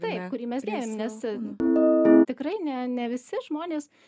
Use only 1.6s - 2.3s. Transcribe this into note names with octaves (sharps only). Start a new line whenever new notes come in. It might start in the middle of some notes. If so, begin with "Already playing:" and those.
Already playing: C4 E4 A4
D#5
A3 C4 E4 G#4